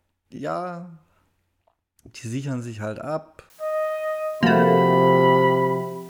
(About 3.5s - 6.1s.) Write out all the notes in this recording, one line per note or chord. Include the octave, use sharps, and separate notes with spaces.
D#5
C3 F3 A3 A#3 F4 F#4 B5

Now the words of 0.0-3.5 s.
ja, die sichern sich halt ab